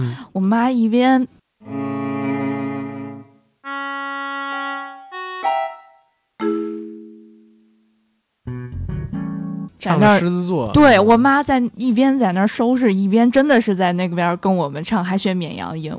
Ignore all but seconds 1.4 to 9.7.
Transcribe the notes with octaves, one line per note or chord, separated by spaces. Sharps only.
A2 C#3
C#4
G5
F#4
E5 F#5 G5 A#5
A3 E4 G#4
B2
F1
D1 G1 C2 F#3
E3 G3 A3 C#4